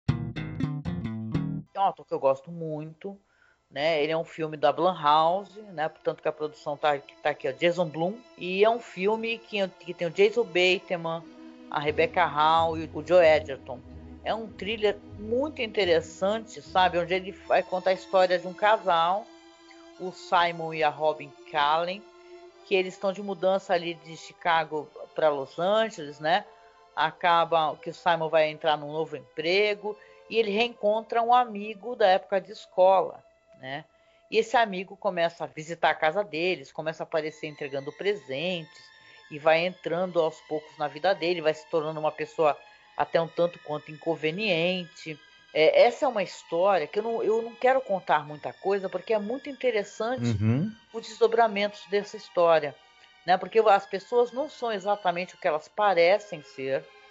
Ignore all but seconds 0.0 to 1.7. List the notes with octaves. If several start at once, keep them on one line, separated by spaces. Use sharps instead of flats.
C2 A#2 D#3 E3
G#1 G#2 B2 D#3
D3 C4
D#1 F2 F3
A2
D#1 D#3 G3 C#4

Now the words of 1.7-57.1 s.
É um ator que eu gosto muito. Né? Ele é um filme da Blumhouse, né? Portanto que a produção tá, tá aqui, ó, Jason Blum. E é um filme que, que tem o Jason Bateman, a Rebecca Hall e o Joe Edgerton. É um thriller muito interessante, sabe? Onde ele vai contar a história de um casal, o Simon e a Robin Callen, que eles estão de mudança ali de Chicago para Los Angeles, né? Acaba que o Simon vai entrar num novo emprego e ele reencontra um amigo da época de escola né? E esse amigo começa a visitar a casa deles, começa a aparecer entregando presentes e vai entrando aos poucos na vida dele, vai se tornando uma pessoa até um tanto quanto inconveniente. É, essa é uma história que eu não, eu não quero contar muita coisa, porque é muito interessante uhum. os desdobramentos dessa história. Né? Porque as pessoas não são exatamente o que elas parecem ser.